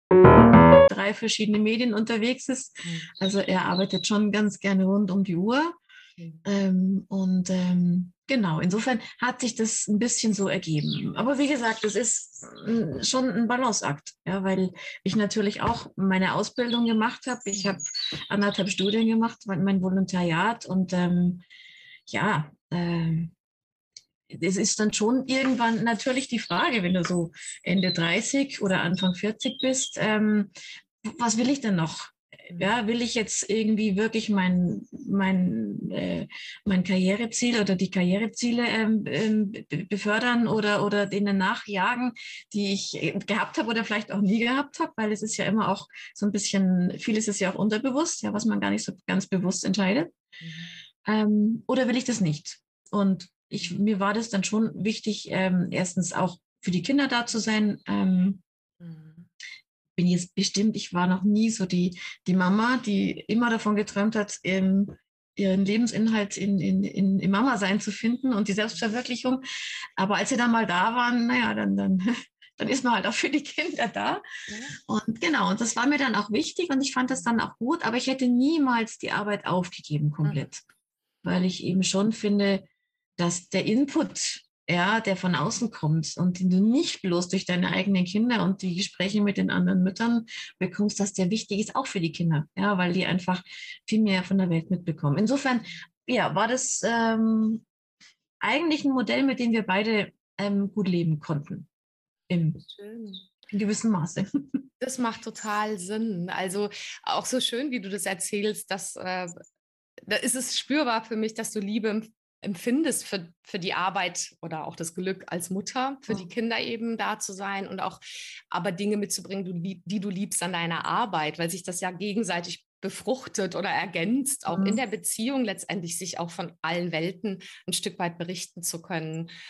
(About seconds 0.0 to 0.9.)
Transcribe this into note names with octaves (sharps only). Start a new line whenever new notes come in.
F#3
D#1
A#2
E2
C#5